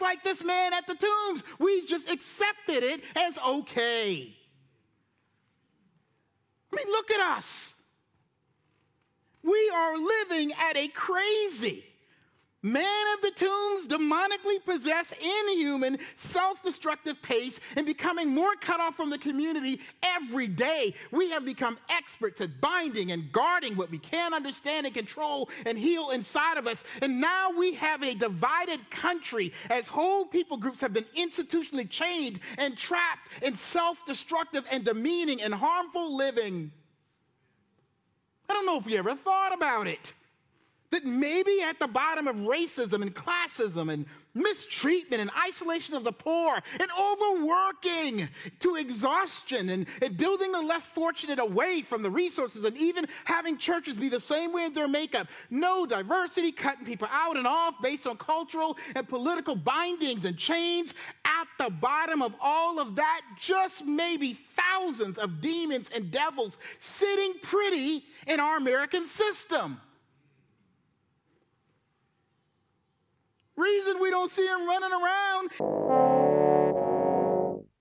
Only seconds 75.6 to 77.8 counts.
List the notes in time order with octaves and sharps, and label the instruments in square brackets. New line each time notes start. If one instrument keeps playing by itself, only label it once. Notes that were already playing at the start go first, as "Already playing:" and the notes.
Already playing: [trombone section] G#1 G#2 E3
D2 D3 F#3 C4
G#1 F#2 C#3 F#3
B3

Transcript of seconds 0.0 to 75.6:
like this man at the tombs. We've just accepted it as okay. I mean, look at us. We are living at a crazy man of the tombs, demonically possessed, inhuman, self destructive pace, and becoming more cut off from the community every day. We have become experts at binding and guarding what we can't understand and control and heal inside of us. And now we have a divided country as whole people groups have been institutionally chained and trapped in self destructive and demeaning and harmful living. I don't know if you ever thought about it that maybe at the bottom of racism and classism and mistreatment and isolation of the poor and overworking to exhaustion and, and, building the less fortunate away from the resources and even having churches be the same way in their makeup. No diversity, cutting people out and off based on cultural and political bindings and chains. At the bottom of all of that, just maybe thousands of demons and devils sitting pretty in our American system. Reason we don't see him running around